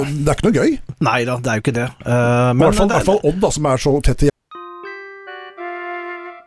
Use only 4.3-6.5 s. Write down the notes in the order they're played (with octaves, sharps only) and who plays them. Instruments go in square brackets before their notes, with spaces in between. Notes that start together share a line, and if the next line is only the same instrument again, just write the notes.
[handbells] F4 D#6
G4 G6 B6
[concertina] F#4 D5 F#6
[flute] F4 [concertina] E5 F5 D6